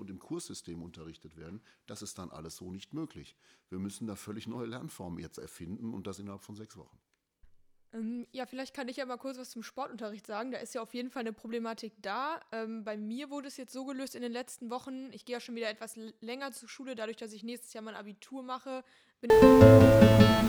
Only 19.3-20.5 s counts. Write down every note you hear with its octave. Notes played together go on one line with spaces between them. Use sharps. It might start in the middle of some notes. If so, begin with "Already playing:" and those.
Already playing: A4
C4
A2
A2
A3
A3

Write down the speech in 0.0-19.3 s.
und im Kurssystem unterrichtet werden. Das ist dann alles so nicht möglich. Wir müssen da völlig neue Lernformen jetzt erfinden und das innerhalb von sechs Wochen. Ähm, ja, vielleicht kann ich ja mal kurz was zum Sportunterricht sagen. Da ist ja auf jeden Fall eine Problematik da. Ähm, bei mir wurde es jetzt so gelöst in den letzten Wochen. Ich gehe ja schon wieder etwas länger zur Schule, dadurch, dass ich nächstes Jahr mein Abitur mache, bin